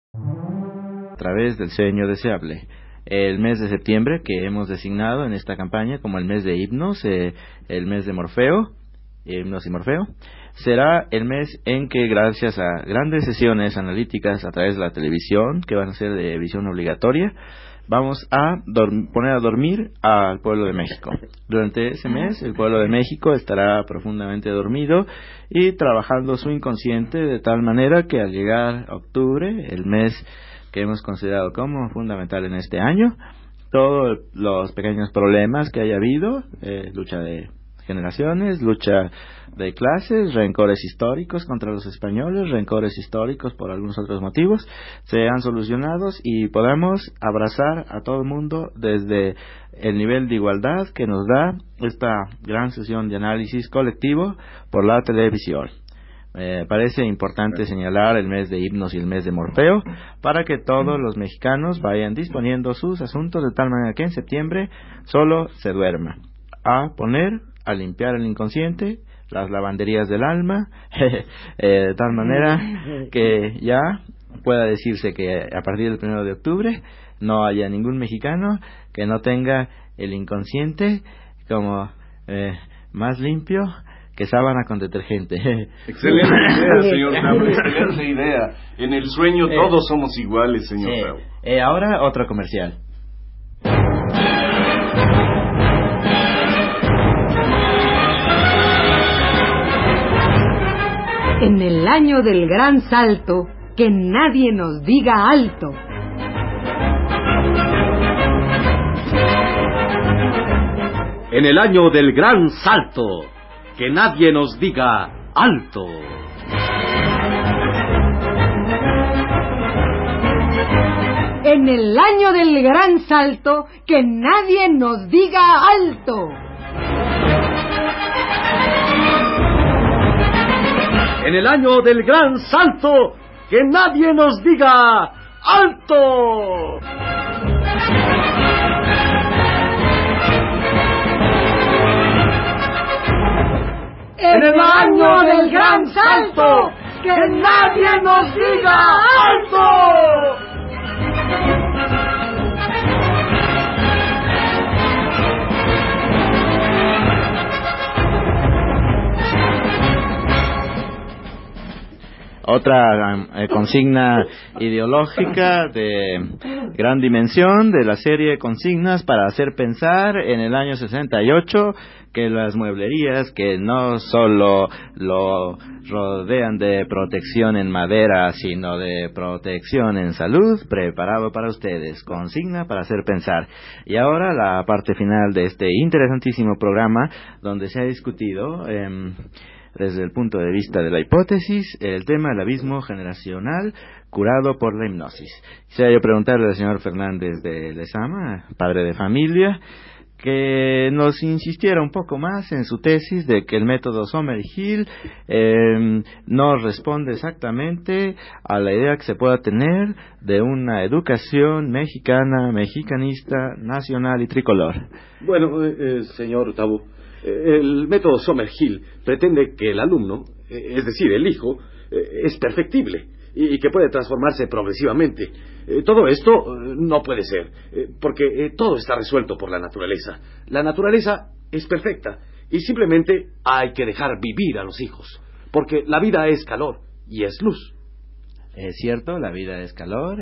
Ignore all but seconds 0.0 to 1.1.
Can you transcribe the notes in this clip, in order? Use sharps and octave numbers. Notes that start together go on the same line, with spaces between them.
A2
D3
E3
F3
F#3
G3